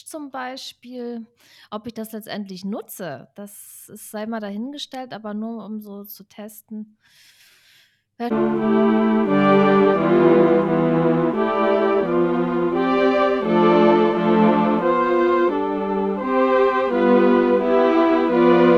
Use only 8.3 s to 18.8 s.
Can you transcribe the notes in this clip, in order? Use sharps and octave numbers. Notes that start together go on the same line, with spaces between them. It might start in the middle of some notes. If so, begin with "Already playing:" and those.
Already playing: D3 A3 D4 F4
A3 E4 G4
D3 G3 D4 G4 D5
E3 G3 B3 F4
E3 B3 F4
A3 E4 G4 D5
F3 B3 F4
C4 G4 D5
F3 A3 D4 A4 D5
F3 A3 D4 A4
B3 F4 C5
G3 D4 A4
C4 G4 C5
G3 B3 F4 B4
B3 E4 G4
F3 B3 F4 B4 D5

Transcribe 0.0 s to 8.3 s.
zum Beispiel. Ob ich das letztendlich nutze, das ist, sei mal dahingestellt, aber nur um so zu testen, wäre